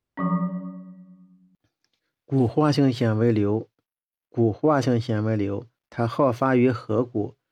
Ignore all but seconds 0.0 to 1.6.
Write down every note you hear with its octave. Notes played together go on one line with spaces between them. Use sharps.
F3 F#3 C#4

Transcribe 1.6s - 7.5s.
骨化性纤维瘤，骨化性纤维瘤，它好发于颌骨。